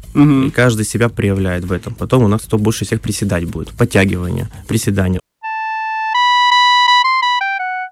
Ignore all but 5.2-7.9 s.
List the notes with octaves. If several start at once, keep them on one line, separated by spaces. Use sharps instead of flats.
A5
B5
B5
B5
C6
B5
G5
F#5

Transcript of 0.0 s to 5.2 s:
И Мгм. каждый себя проявляет в этом. Потом у нас кто больше всех приседать будет. Подтягивание, приседания.